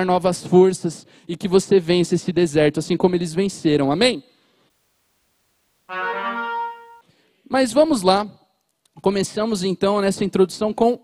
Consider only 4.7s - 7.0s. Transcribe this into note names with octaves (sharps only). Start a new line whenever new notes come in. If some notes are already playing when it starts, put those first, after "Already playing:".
F#3
A#4
G3
A#3
A#4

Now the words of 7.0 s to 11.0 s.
Mas vamos lá. Começamos então nessa introdução com